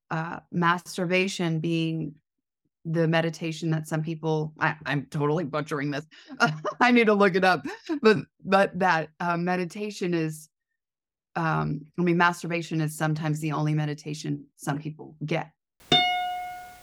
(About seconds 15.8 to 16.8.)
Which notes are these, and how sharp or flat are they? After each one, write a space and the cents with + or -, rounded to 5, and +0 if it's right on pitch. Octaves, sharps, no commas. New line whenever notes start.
F#5 -40